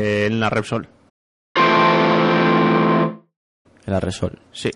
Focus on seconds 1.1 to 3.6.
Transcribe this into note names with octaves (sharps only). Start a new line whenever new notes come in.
E3 A3 C4 D4 F4 C5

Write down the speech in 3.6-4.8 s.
En la Resol. Sí.